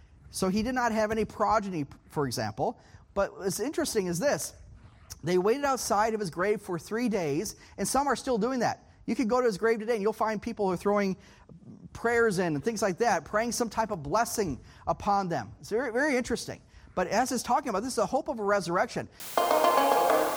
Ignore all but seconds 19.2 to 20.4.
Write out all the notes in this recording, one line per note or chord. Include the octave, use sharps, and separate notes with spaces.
F4
D#4
F4
C#4
F3
D#3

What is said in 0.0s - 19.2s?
So he did not have any progeny, for example. But what's interesting is this they waited outside of his grave for three days, and some are still doing that. You could go to his grave today and you'll find people who are throwing prayers in and things like that, praying some type of blessing upon them. It's very, very interesting. But as it's talking about, this is the hope of a resurrection.